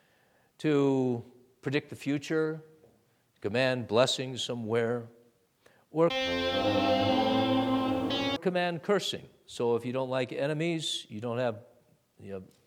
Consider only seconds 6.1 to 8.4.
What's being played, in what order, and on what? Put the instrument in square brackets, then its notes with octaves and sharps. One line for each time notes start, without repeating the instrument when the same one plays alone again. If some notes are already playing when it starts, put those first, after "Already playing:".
Already playing: [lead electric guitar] C4
[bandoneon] F2
G2
G#2
G2
G#2
A2
A2
A#2
A2
G#2
F2
F#2
[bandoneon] A#2 [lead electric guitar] C#4